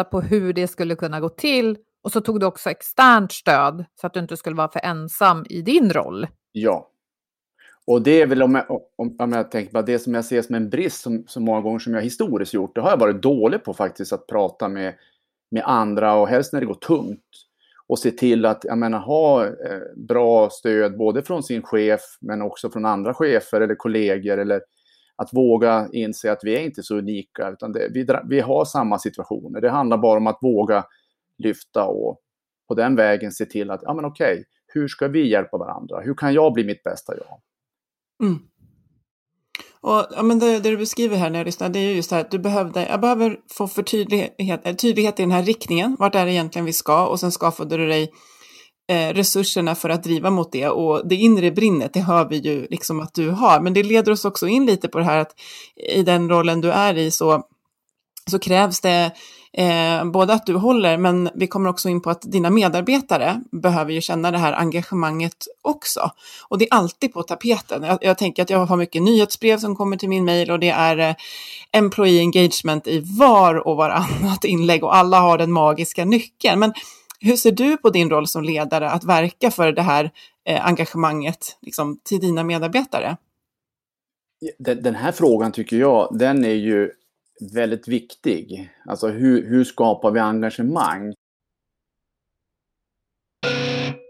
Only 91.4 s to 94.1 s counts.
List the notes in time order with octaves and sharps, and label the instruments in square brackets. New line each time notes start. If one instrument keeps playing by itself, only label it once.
[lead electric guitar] C#3 B3 [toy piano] B4 C5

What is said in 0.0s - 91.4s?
på hur det skulle kunna gå till och så tog du också externt stöd så att du inte skulle vara för ensam i din roll. Ja. Och det är väl om jag, om, om jag tänker på det som jag ser som en brist som, så många gånger som jag historiskt gjort. Det har jag varit dålig på faktiskt att prata med, med andra och helst när det går tungt och se till att jag menar, ha eh, bra stöd både från sin chef men också från andra chefer eller kollegor eller att våga inse att vi är inte så unika utan det, vi, vi har samma situationer. Det handlar bara om att våga lyfta och på den vägen se till att, ja men okej, hur ska vi hjälpa varandra? Hur kan jag bli mitt bästa jag? Mm. Och, ja, men det, det, du beskriver här när jag lyssnar, det är just det här att du behövde, jag behöver få för tydlighet, eh, tydlighet i den här riktningen, vart är det egentligen vi ska? Och sen skaffade du dig eh, resurserna för att driva mot det. Och det inre brinnet, det hör vi ju liksom att du har. Men det leder oss också in lite på det här att i den rollen du är i så, så krävs det Eh, både att du håller, men vi kommer också in på att dina medarbetare behöver ju känna det här engagemanget också. Och det är alltid på tapeten. Jag, jag tänker att jag har mycket nyhetsbrev som kommer till min mail och det är eh, employee engagement i var och varannat inlägg och alla har den magiska nyckeln. Men hur ser du på din roll som ledare att verka för det här eh, engagemanget liksom, till dina medarbetare? Den här frågan tycker jag, den är ju väldigt viktig. Alltså hur, hur skapar vi engagemang?